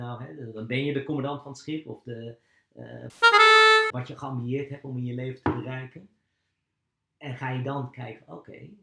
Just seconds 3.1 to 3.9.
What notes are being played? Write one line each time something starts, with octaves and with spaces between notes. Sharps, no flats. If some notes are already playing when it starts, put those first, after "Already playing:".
A#4
G#4
A4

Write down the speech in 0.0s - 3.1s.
nou, hè, dan ben je de commandant van het schip. Of de, uh,